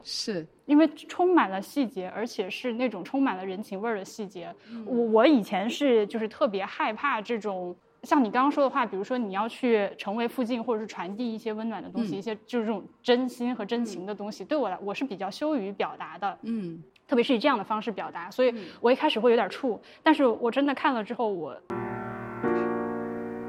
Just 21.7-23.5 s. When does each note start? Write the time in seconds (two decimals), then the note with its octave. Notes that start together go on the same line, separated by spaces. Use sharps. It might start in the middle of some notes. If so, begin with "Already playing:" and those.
Already playing: B1 A#2 G3
22.43 A#2 F3 A#3 D4 F#4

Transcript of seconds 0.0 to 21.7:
是因为充满了细节，而且是那种充满了人情味儿的细节。我我以前是就是特别害怕这种。像你刚刚说的话，比如说你要去成为附近，或者是传递一些温暖的东西，一些就是这种真心和真情的东西，对我来我是比较羞于表达的，嗯，特别是以这样的方式表达，所以我一开始会有点怵，但是我真的看了之后，我